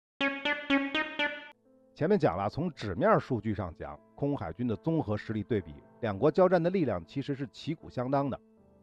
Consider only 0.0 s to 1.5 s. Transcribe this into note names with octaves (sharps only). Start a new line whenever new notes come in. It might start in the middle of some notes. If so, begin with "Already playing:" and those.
C#4
D4
C#4
D#4
D4